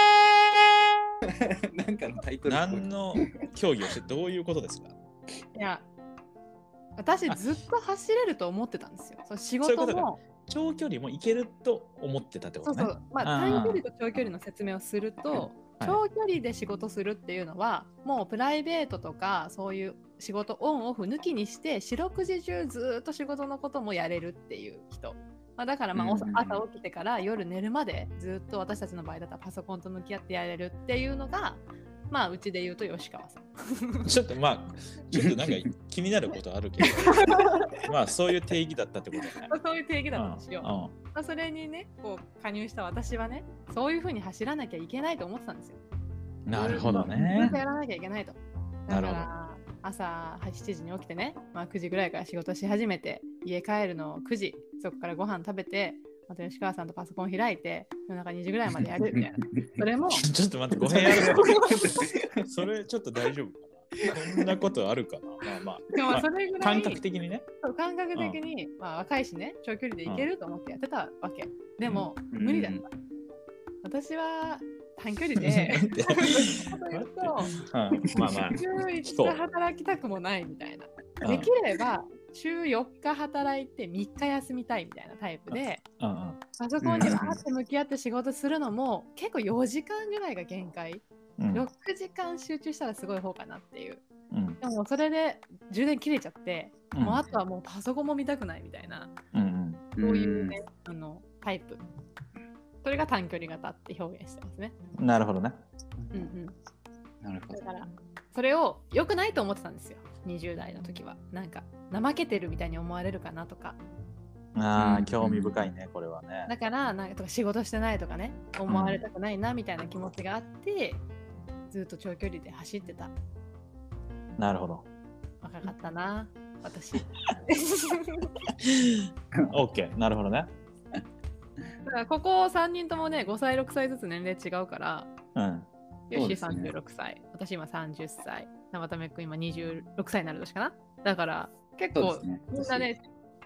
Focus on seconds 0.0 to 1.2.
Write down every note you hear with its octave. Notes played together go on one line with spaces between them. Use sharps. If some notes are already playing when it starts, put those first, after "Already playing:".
Already playing: G#4
G#4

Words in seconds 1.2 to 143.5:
なんかのタイトル何の競技をして、どういうことですか？いや私ずっと走れると思ってたんですよ。そう仕そういうこと事も長距離もいけると思ってたってこそうとね。そうまああー。短距離と長距離の説明をすると、はい。長距離で仕事するっていうのはもうプライベートとかそういう仕事オンオフ抜きにして四六時中ずっと仕事のこともやれるっていう人、まあ、だからまあ朝起きてから夜寝るまでずっと私たちの場合だったらパソコンと向き合ってやれるっていうのがまあうちで言うと吉川さんちょっとまあ、ちょっとなんか気になることあるけど、まあそういう定義だったってことね。そういう定義だったんですよ。うんまあ、それにねこう加入した私はねそういうふうに走らなきゃいけないと思ってたんですよ。うんなるほどねと。やらなきゃいけないと。だなるほどから朝7時に起きてね、まあ、9時ぐらいから仕事し始めて家帰るの9時そこからご飯食べて また吉川さんとパソコン開いて夜中2時ぐらいまでやるみたいな。それもちょっと待って、語弊ある それちょっと大丈夫かな？そんなことあるかな？まあまあ、でもそれぐらい感覚的にね。そう感覚的に、まあ、若いしね長距離で行けると思ってやってたわけ。でも、うん無理だった。私は短距離で待ってこと言うとうんまあまあ。週5日働きたくもないみたいな。うん できれば週4日働いて3日休みたいみたいなタイプで、うんうんパソコンにわーって向き合って仕事するのも結構4時間ぐらいが限界。うん6時間集中したらすごい方かなっていう。うんでもそれで充電切れちゃって、うんもうあとはもうパソコンも見たくないみたいな、うんそういうね、あのタイプ。それが短距離型って表現してますね。うんなるほどね。うんうん。なるほど。だから それを良くないと思ってたんですよ20代の時はなんか怠けてるみたいに思われるかなとか ああ、うん興味深いね、これはね。だからなんかとか仕事してないとかね思われたくないなみたいな気持ちがあって、ずっと長距離で走ってたなるほど。若かったな私 OK、なるほどね。だからここ3人ともね5歳6歳ずつ年齢違うからうん。ヨッシーそうですね36歳、私今30歳生田目くん今26歳になる年かな？だから結構ね。みんなね、